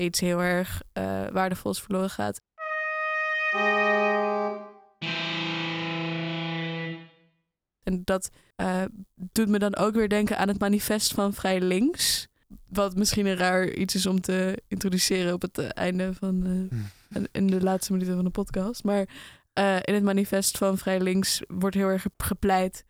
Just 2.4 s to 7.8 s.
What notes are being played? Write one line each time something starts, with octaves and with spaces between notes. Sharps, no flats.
D#5
G#3 G4
E3 C5